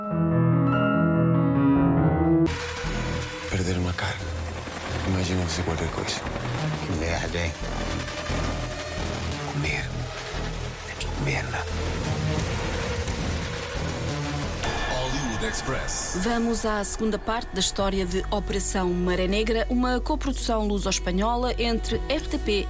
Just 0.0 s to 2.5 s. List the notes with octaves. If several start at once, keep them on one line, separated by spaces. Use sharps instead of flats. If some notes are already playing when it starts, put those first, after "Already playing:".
Already playing: G#3 E6
E2
B2
C#4
E6
G#3 F6
E2
B2
C#4
C#3
E1
D#2
E3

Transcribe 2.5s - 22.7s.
Perder uma carga. Imagina você qualquer coisa. Que merda, hein? Comer. Tem que comerla. Hollywood Express. Vamos à segunda parte da história de Operação Maré Negra, uma coprodução luso-espanhola entre RTP